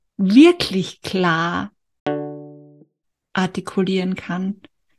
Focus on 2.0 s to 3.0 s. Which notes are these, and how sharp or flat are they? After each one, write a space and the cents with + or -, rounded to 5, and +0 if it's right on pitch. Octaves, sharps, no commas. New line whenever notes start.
D3 +0 F#4 +0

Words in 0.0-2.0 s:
wirklich klar